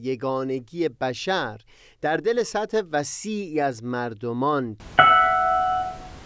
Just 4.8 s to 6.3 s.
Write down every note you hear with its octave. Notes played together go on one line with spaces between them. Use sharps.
E5 F#5